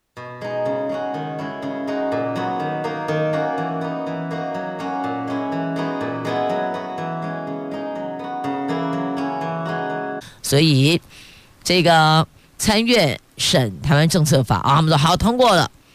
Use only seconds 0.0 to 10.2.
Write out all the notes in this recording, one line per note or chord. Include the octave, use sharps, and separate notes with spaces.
B2
G#3 D#4
C#3
G#3 C#4 F#4
D#3
G#3 C#4 E4
C#3
G#3 D#4 F#4
A#2
F#3 B3 F#4
D#3
A#3 D#4
D#3
A#3 C#4 F#4
E3
B3 D#4
E3
A#3 D#4 F#4
F#3
A#3 C#4 F#4
A#2
G#3 C#4 E4
E3
G#3 B3 D#4 F#4
A#2
G#3 B3 E4
F#3
B3 F#4
E3
G#3 C#4
C#3
G#3 D#4
F#3
B3 F#4
C#3
E3 A#3 E4
F#3
C#4 E4
E3
G#3 D#4 F#4
E3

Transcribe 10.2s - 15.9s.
所以这个参院审台湾政策法啊，他们说好通过了。